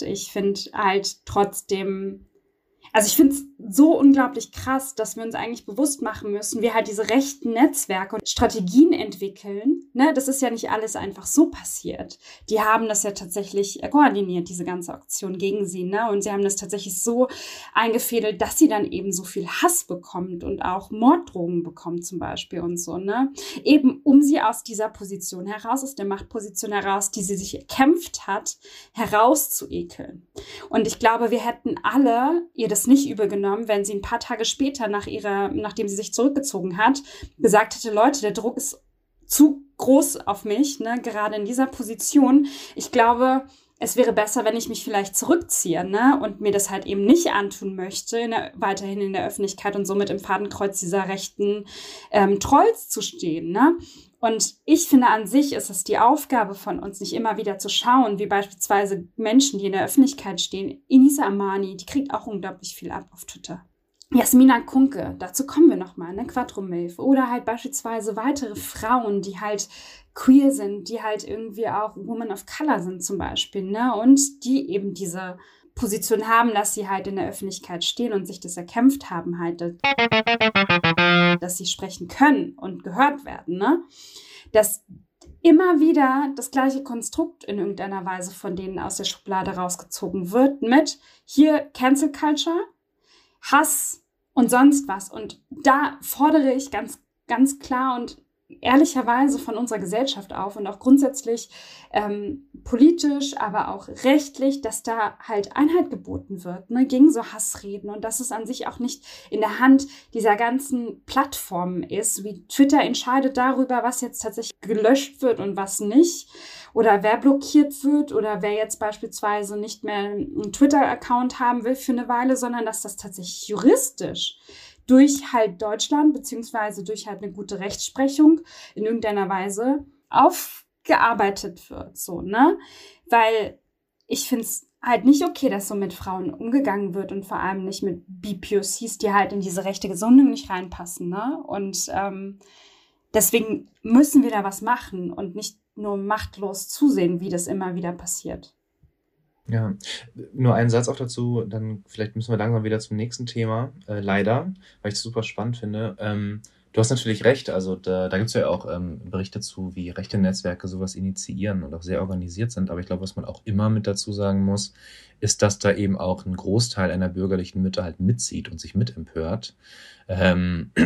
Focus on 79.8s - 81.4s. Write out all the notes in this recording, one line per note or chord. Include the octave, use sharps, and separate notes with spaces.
C#4
A#3
A3
A#3
A3
G3
F3
E3
F3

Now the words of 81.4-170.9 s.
dass sie sprechen können und gehört werden, ne. Dass immer wieder das gleiche Konstrukt in irgendeiner Weise von denen aus der Schublade rausgezogen wird mit hier Cancel Culture, Hass und sonst was. Und da fordere ich ganz, ganz klar und ehrlicherweise von unserer Gesellschaft auf und auch grundsätzlich ähm, politisch, aber auch rechtlich, dass da halt Einheit geboten wird ne, gegen so Hassreden und dass es an sich auch nicht in der Hand dieser ganzen Plattformen ist, wie Twitter entscheidet darüber, was jetzt tatsächlich gelöscht wird und was nicht oder wer blockiert wird oder wer jetzt beispielsweise nicht mehr einen Twitter-Account haben will für eine Weile, sondern dass das tatsächlich juristisch durch halt Deutschland beziehungsweise durch halt eine gute Rechtsprechung in irgendeiner Weise aufgearbeitet wird, so, ne? Weil ich finde es halt nicht okay, dass so mit Frauen umgegangen wird und vor allem nicht mit BPOCs, die halt in diese rechte Gesundung nicht reinpassen, ne? Und ähm, deswegen müssen wir da was machen und nicht nur machtlos zusehen, wie das immer wieder passiert. Ja, nur einen Satz auch dazu, dann vielleicht müssen wir langsam wieder zum nächsten Thema, äh, leider, weil ich es super spannend finde. Ähm, du hast natürlich recht, also da, da gibt es ja auch ähm, Berichte zu, wie rechte Netzwerke sowas initiieren und auch sehr organisiert sind, aber ich glaube, was man auch immer mit dazu sagen muss, ist, dass da eben auch ein Großteil einer bürgerlichen Mitte halt mitzieht und sich mitempört, ähm,